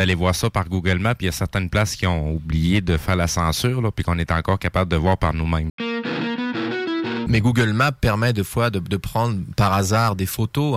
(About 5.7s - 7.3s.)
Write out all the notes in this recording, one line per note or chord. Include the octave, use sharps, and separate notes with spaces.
A#3
C#3 E3 G3 A#3 B3
A#3
B3
A#2 A#3 E4
F#4
E4
A#2 A#3 F#4